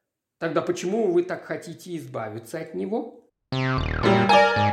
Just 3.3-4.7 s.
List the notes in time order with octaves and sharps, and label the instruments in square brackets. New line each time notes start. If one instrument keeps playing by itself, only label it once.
[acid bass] C3
D#1
[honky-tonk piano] F#2 G3 [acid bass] A#2
[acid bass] A#4 [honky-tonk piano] D5 G#5
[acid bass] G#2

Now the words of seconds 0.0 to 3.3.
Тогда почему вы так хотите избавиться от него?